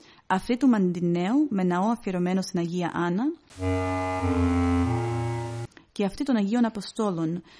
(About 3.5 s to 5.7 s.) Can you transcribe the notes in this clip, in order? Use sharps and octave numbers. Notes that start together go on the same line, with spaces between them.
F#2
F2
A#2